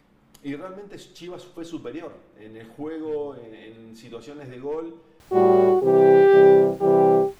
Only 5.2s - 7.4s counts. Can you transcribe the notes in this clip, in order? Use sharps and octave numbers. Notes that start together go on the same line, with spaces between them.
A2 G3 F#4
C3 E3 G3 G4
C3 E3 G3
C3 E3 G3 G4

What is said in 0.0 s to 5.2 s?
Y realmente Chivas fue superior en el juego, en, en situaciones de gol,